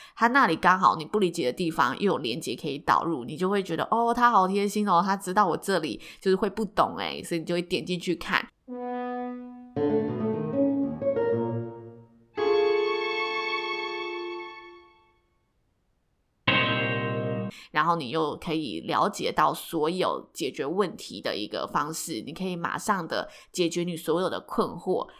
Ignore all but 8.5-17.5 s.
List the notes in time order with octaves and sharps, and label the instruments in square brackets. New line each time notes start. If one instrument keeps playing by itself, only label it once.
[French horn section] B3
[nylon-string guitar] D3
A3
B2
A3
D#3
C#4
D#2
C#5
A#4
A#2
[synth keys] F4 A4 [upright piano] G#4 [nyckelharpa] A5 [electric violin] C#6 C#7
[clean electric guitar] C2 A#2 C4 D#4 C5 C#5